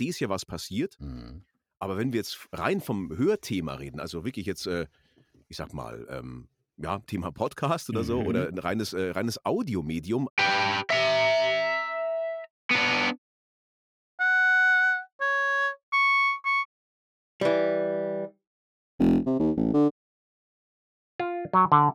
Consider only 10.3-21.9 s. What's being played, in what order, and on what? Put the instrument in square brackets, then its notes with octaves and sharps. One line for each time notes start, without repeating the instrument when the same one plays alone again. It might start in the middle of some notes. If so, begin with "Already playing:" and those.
[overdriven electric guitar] G4 B4
E5 A#5
B3 D4
[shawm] F#5
C#5
C#6
C#6
[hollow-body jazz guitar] E3 G3
[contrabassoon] F1
C3
D#2
A1
D3
[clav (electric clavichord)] F4
F#3
D3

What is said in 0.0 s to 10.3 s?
sehe es ja, was passiert. Mhm. Aber wenn wir jetzt rein vom Hörthema reden, also wirklich jetzt, äh, ich sag mal, ähm, ja, Thema Podcast oder so, mhm. oder ein reines, äh, reines Audiomedium,